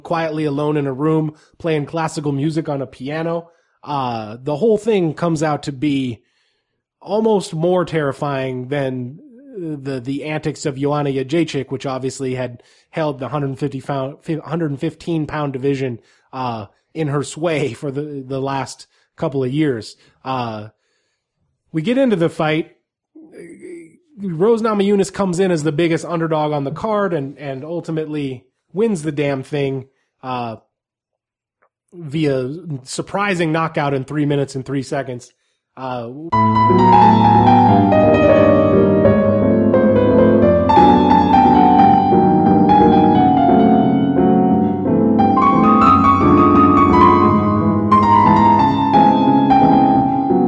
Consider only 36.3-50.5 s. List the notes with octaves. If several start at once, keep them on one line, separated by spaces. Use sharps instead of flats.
A2 B5
B5
F#3 B3
A#5
G#5
A2 A5
G#5
F#3 B3
G5
G2 F5
D#5
D#3 G3 A#3
D#5
D5
C#5
G2 D5
D#3 G3 A#3
G#2 C#5
F3 A3 C4
G#2 C5
B4
F3 A3 C4
C5
F2 D5
A5
D3 F#3 B3 G#5
F2 A5
G5
D3 F#3 B3
F#5
G2 G5
D#3 F#3 A#3
G2 G5
G#5
D#3 F#3 A#3
G5
C#3 F#5
F5
F#3 A3 C4
F#5
C#3
F#3 A3 C4
G2
E3 A3 C4
G2 G5
C6
C#6
E3 A3 C4
D#6
E6
F#2 D#6
C#6
D3 F3 G#3 D6
D#6
F#2 D#6
C#6
D3 F3 G#3 B5
C6
G#2
E3 G#3
G#2 C6
A#5
B5
E3 G#3 A5
A#5
C#3 A5
E3 G#3 C4 G#5
C#3
G5
E3 G#3 C4
G5
C#3
F#3 B3